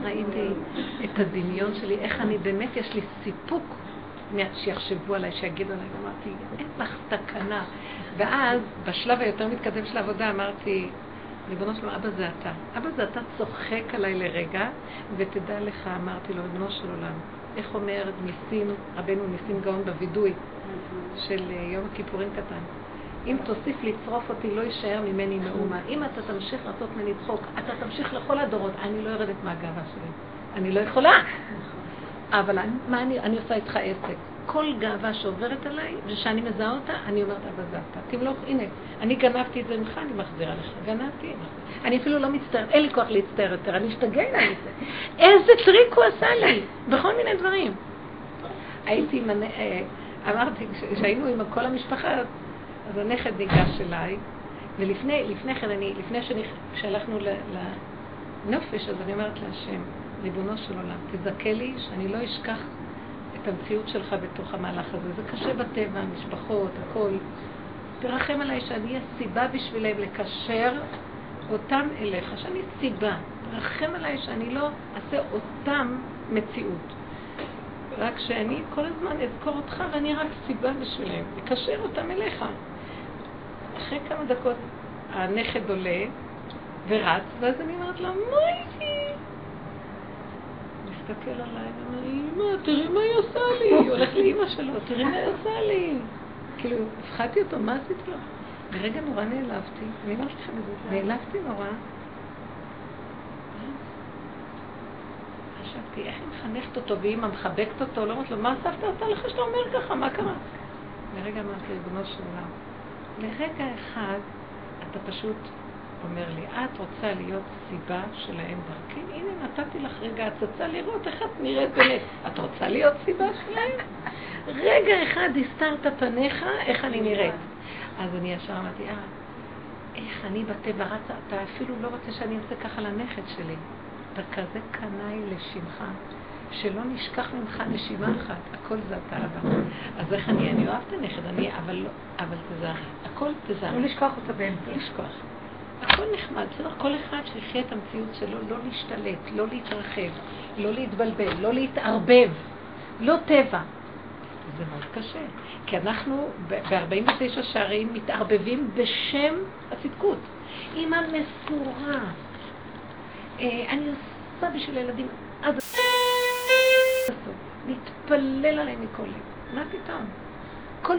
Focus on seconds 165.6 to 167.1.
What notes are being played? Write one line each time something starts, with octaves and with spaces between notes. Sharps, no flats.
B4
C5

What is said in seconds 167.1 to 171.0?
הסוף, להתפלל עליהם מכל לב. מה פתאום? כל